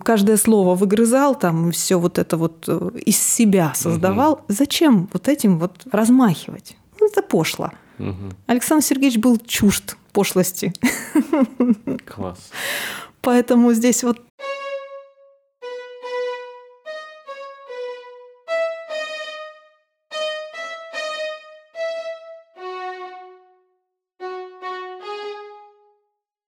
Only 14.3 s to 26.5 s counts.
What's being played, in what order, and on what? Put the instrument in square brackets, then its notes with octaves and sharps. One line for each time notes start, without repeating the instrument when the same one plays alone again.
[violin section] C#5
B4
B4
D#5
C#5
B4
E5
D#5
D#5
E5
D#5
E5
F#4
F#4
F#4
G#4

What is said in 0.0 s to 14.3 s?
каждое слово выгрызал, там, все вот это вот э, из себя создавал. Угу. Зачем вот этим вот размахивать? Ну, это пошло. Угу. Александр Сергеевич был чужд пошлости. Класс. Поэтому здесь вот